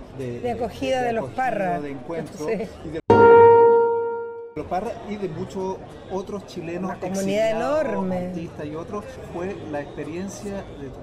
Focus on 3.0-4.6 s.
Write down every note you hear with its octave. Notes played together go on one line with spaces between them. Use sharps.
A#4